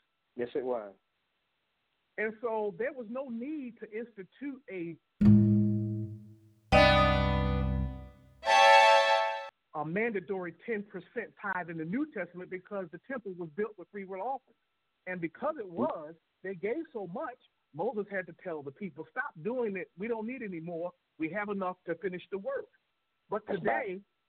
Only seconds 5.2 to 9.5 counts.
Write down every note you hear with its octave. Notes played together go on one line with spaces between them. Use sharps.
A2 G#3
C2 F#2 B3 D4 D5 D#5 G5
C#5 E5 G5 A5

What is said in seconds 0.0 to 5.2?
Yes, it was. And so there was no need to institute a,